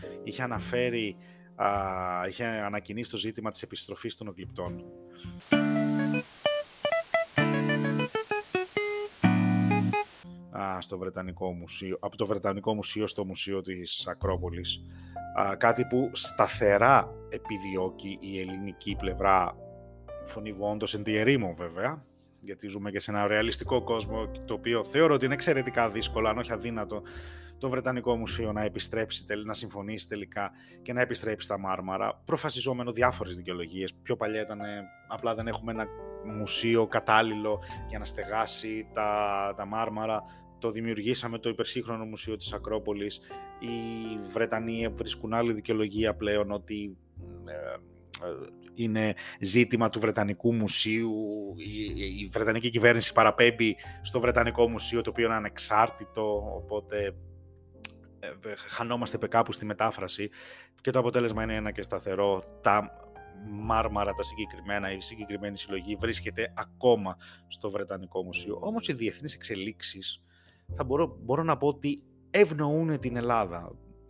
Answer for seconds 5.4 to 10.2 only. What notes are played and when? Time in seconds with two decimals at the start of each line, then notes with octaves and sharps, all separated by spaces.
5.52 D3 A3 D4 D5
5.76 E5
5.99 C#5
6.14 B4
6.46 D5
6.85 D5
6.92 E5
7.14 E5
7.38 D3 A3 E4 D5
7.54 C#5
7.69 D5
7.84 C#5
7.99 B4
8.15 A4
8.31 G#4
8.55 F#4
8.77 G#4
9.24 A2 F#3 B3 D4
9.71 G#4
9.93 G#4